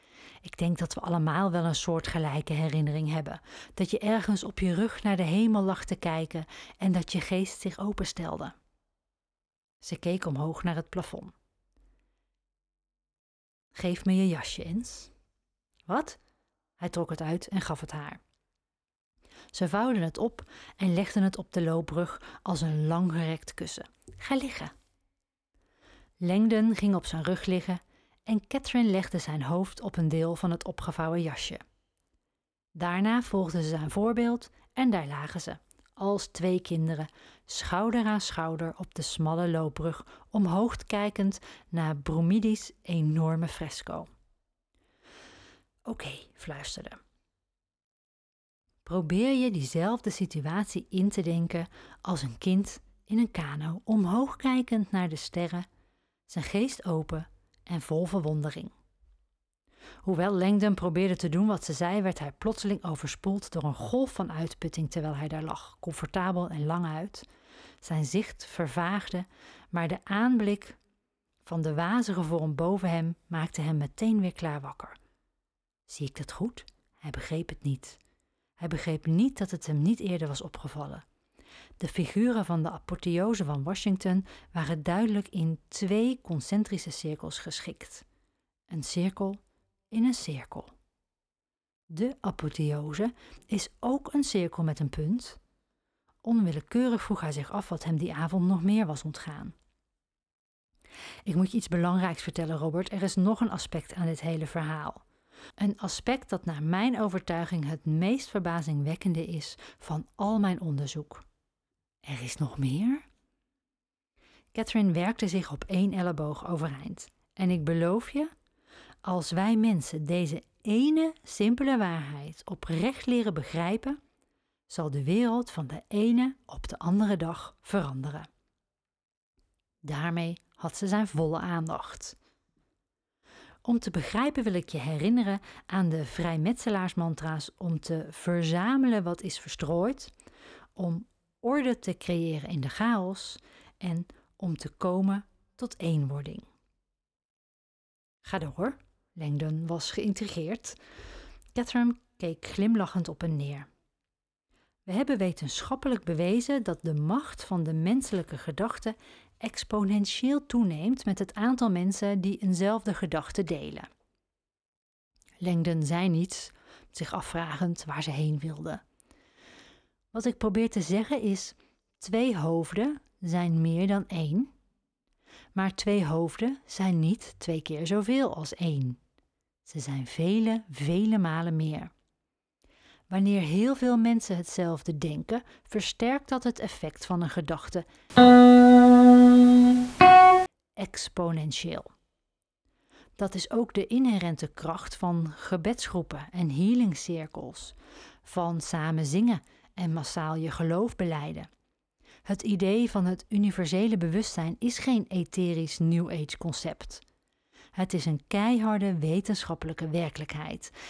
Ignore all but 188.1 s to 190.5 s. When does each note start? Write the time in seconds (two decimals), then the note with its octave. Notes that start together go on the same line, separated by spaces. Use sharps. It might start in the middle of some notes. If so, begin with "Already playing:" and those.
188.17 B3
190.01 F#4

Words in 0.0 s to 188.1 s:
Ik denk dat we allemaal wel een soortgelijke herinnering hebben. Dat je ergens op je rug naar de hemel lag te kijken en dat je geest zich openstelde. Ze keek omhoog naar het plafond. Geef me je jasje eens. Wat? Hij trok het uit en gaf het haar. Ze vouwden het op en legden het op de loopbrug als een langgerekt kussen. Ga liggen. Langdon ging op zijn rug liggen en Catherine legde zijn hoofd op een deel van het opgevouwen jasje. Daarna volgden ze zijn voorbeeld en daar lagen ze, als twee kinderen, schouder aan schouder op de smalle loopbrug, omhoog kijkend naar Bromidi's enorme fresco. Oké, fluisterde. Probeer je diezelfde situatie in te denken als een kind in een kano, omhoog kijkend naar de sterren, zijn geest open en vol verwondering. Hoewel Langdon probeerde te doen wat ze zei, werd hij plotseling overspoeld door een golf van uitputting terwijl hij daar lag, comfortabel en lang uit. Zijn zicht vervaagde, maar de aanblik van de wazige vorm boven hem maakte hem meteen weer klaar wakker. Zie ik dat goed? Hij begreep het niet. Hij begreep niet dat het hem niet eerder was opgevallen. De figuren van de apotheose van Washington waren duidelijk in twee concentrische cirkels geschikt. Een cirkel in een cirkel. De apotheose is ook een cirkel met een punt. Onwillekeurig vroeg hij zich af wat hem die avond nog meer was ontgaan. Ik moet je iets belangrijks vertellen, Robert. Er is nog een aspect aan dit hele verhaal. Een aspect dat naar mijn overtuiging het meest verbazingwekkende is van al mijn onderzoek. Er is nog meer? Catherine werkte zich op één elleboog overeind. En ik beloof je, als wij mensen deze ene simpele waarheid oprecht leren begrijpen, zal de wereld van de ene op de andere dag veranderen. Daarmee had ze zijn volle aandacht. Om te begrijpen wil ik je herinneren aan de vrijmetselaarsmantra's om te verzamelen wat is verstrooid, om orde te creëren in de chaos en om te komen tot eenwording. Ga door. Langdon was geïntrigeerd. Catherine keek glimlachend op en neer. We hebben wetenschappelijk bewezen dat de macht van de menselijke gedachte exponentieel toeneemt met het aantal mensen die eenzelfde gedachte delen. Langdon zei niets, zich afvragend waar ze heen wilde. Wat ik probeer te zeggen is: twee hoofden zijn meer dan één, maar twee hoofden zijn niet twee keer zoveel als één. Ze zijn vele, vele malen meer. Wanneer heel veel mensen hetzelfde denken, versterkt dat het effect van een gedachte